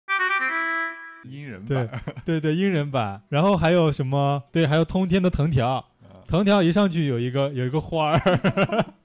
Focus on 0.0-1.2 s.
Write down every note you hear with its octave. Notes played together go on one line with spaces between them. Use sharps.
G4
F#4
G4
C4
E4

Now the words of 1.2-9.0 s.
阴人版，对对对，阴人版，然后还有什么？对，还有通天的藤条，啊。藤条一上去有一个有一个花儿，